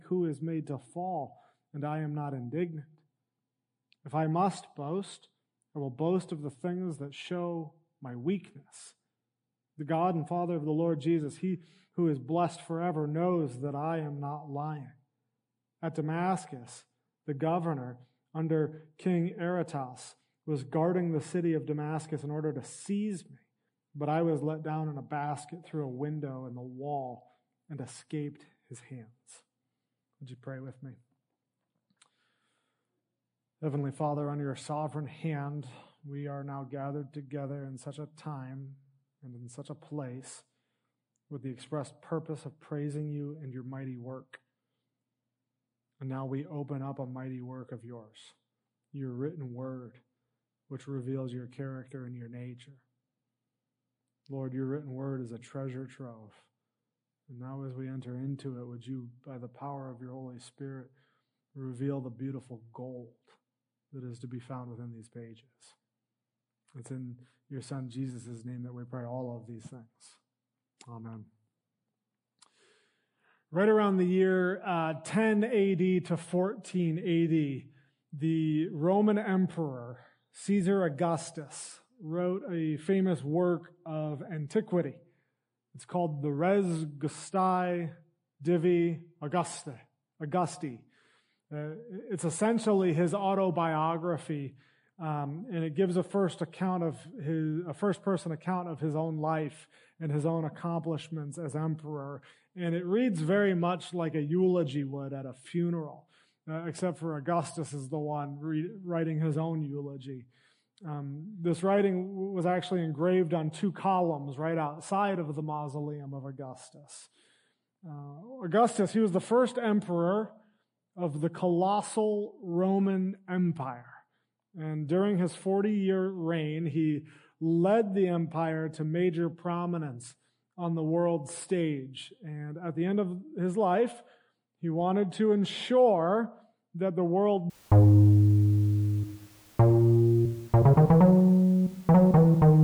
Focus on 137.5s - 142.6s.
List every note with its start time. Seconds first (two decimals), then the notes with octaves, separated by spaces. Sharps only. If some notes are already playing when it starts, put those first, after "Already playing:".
137.72 G#2
139.59 A#2
140.54 A#2
140.65 C#3
140.77 D#3
140.90 E3
141.01 F#3
141.89 E3
141.94 F#3
142.14 D#3
142.18 E3
142.42 D#3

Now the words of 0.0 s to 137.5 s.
Who is made to fall and I am not indignant? If I must boast, I will boast of the things that show my weakness. The God and Father of the Lord Jesus, He who is blessed forever, knows that I am not lying. At Damascus, the governor under King Aretas was guarding the city of Damascus in order to seize me, but I was let down in a basket through a window in the wall and escaped his hands. Would you pray with me? Heavenly Father, under your sovereign hand, we are now gathered together in such a time and in such a place with the express purpose of praising you and your mighty work. And now we open up a mighty work of yours, your written word, which reveals your character and your nature. Lord, your written word is a treasure trove. And now, as we enter into it, would you, by the power of your Holy Spirit, reveal the beautiful gold that is to be found within these pages? It's in your Son Jesus' name that we pray all of these things. Amen. Right around the year uh, 10 AD to 14 AD, the Roman Emperor Caesar Augustus wrote a famous work of antiquity. It's called the Res Gestae Divi Auguste, Augusti. Uh, it's essentially his autobiography um, and it gives a first account of his, a first person account of his own life and his own accomplishments as emperor. And it reads very much like a eulogy would at a funeral, uh, except for Augustus is the one re- writing his own eulogy. Um, this writing was actually engraved on two columns right outside of the mausoleum of Augustus. Uh, Augustus, he was the first emperor of the colossal Roman Empire. And during his 40 year reign, he led the empire to major prominence on the world stage. And at the end of his life, he wanted to ensure that the world